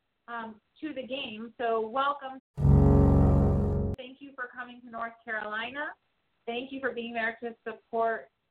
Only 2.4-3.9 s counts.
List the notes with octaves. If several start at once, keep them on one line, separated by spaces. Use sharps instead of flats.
F#1 C#2